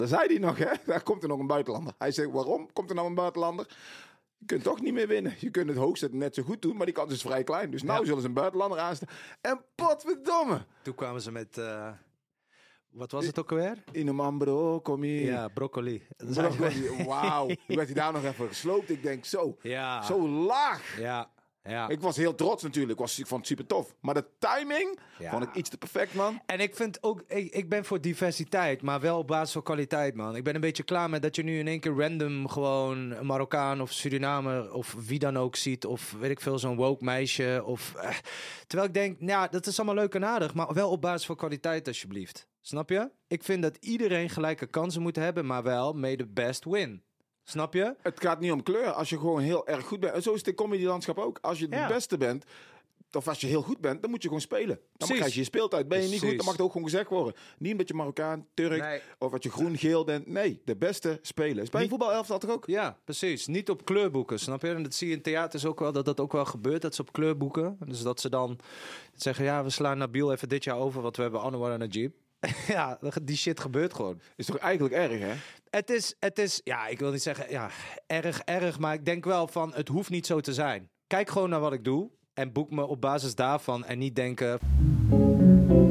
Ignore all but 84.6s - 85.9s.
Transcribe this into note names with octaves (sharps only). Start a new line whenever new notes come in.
C#2
C3 D#3
A2
E3 G#3 C#4 G#4
E2
C3 F#3 C#4
C2
C3 F#3 C4 E4